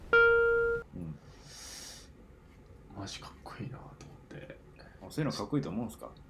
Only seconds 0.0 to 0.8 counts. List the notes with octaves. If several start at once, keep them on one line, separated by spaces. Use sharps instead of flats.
A#4 F6